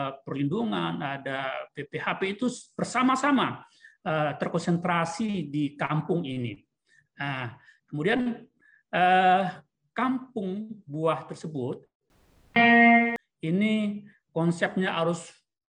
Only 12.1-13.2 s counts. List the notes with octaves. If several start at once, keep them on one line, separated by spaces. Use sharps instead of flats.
A#3